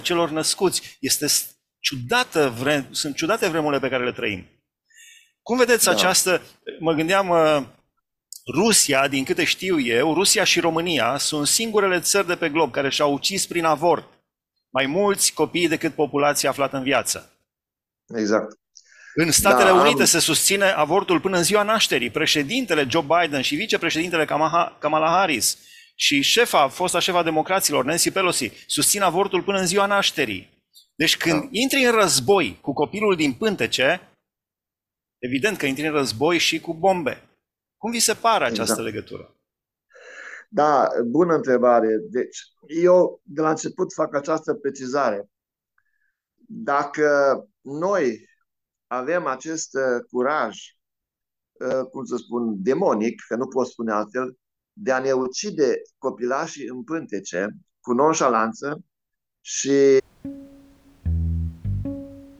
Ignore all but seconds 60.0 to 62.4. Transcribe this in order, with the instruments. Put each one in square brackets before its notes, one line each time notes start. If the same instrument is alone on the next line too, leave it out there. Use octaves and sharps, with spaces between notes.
[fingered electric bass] C#4
E2
G1
C#4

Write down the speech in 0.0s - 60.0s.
celor născuți. Este ciudată vrem, sunt ciudate vremurile pe care le trăim. Cum vedeți da. această, mă gândeam, uh, Rusia, din câte știu eu, Rusia și România sunt singurele țări de pe glob care și-au ucis prin avort mai mulți copii decât populația aflată în viață. Exact. În Statele da, Unite am... se susține avortul până în ziua nașterii. Președintele Joe Biden și vicepreședintele Kamala Harris și șefa, fosta șefa democraților, Nancy Pelosi, susțin avortul până în ziua nașterii. Deci când da. intri în război cu copilul din pântece, evident că intri în război și cu bombe. Cum vi se pare această exact. legătură? Da, bună întrebare. Deci, eu de la început fac această precizare. Dacă noi avem acest uh, curaj, uh, cum să spun, demonic, că nu pot spune altfel, de a ne ucide copilașii în pântece, cu nonșalanță, și